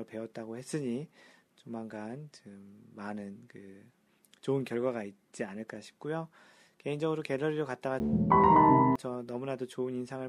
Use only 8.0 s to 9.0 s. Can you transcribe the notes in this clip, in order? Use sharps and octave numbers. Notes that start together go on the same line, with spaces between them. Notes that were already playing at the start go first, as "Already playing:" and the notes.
Already playing: D2
E1
G3 B5 C#6
A#5 C6
D#3
A5 B5
C3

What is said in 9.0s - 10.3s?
저 너무나도 좋은 인상을